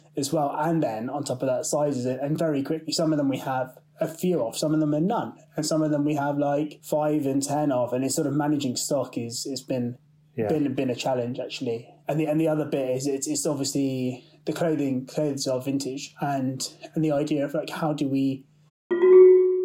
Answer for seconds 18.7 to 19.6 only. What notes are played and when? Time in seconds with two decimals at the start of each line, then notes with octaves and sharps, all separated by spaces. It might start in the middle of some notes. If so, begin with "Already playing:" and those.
18.91 F4
19.02 F#4
19.13 G#4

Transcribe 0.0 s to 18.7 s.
as well. And then on top of that, sizes it. And very quickly, some of them we have a few of, some of them are none. And some of them we have like five and 10 of. And it's sort of managing stock is, it's been, yeah. been, been a challenge actually. And the, and the other bit is it's, it's obviously the clothing, clothes are vintage and, and the idea of like, how do we